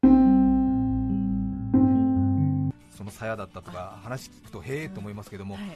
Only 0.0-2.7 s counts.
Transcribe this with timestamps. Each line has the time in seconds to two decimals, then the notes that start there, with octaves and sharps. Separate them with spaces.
0.03 A1 C4
0.25 G3
0.46 A1
0.67 A2
0.89 A1
1.10 G3
1.31 A1
1.52 A2
1.74 G2 C4
1.95 A3
2.16 G2
2.38 D3